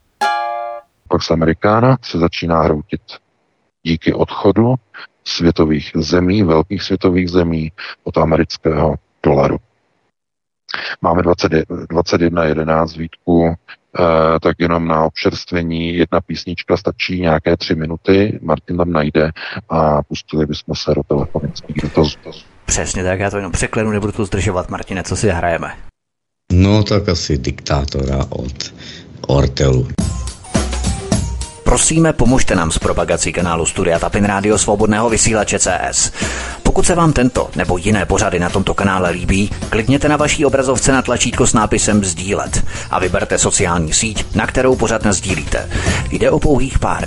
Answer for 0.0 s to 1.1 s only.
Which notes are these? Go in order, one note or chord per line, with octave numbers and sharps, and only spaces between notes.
F4 D5 F5 G#5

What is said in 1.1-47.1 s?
Pax Americana se začíná hroutit díky odchodu světových zemí, velkých světových zemí od amerického dolaru. Máme 21.11 Vítku, eh, tak jenom na občerstvení jedna písnička stačí nějaké tři minuty, Martin tam najde a pustili bychom se do telefonických dotazů. Přesně tak, já to jenom překlenu, nebudu to zdržovat. Martine, co si hrajeme? No tak asi diktátora od Ortelu. Prosíme, pomožte nám s propagací kanálu Studia Tapin Rádio Svobodného vysílače CS. Pokud se vám tento nebo jiné pořady na tomto kanále líbí, klikněte na vaší obrazovce na tlačítko s nápisem Sdílet a vyberte sociální síť, na kterou pořád sdílíte. Jde o pouhých pár